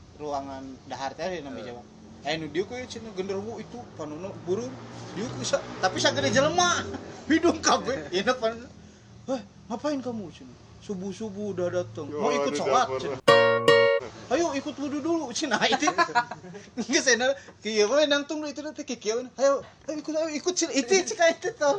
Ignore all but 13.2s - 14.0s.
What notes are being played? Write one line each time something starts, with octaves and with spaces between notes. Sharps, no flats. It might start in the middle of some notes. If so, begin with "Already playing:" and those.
A#2 A#4 C#5
A#4 C#5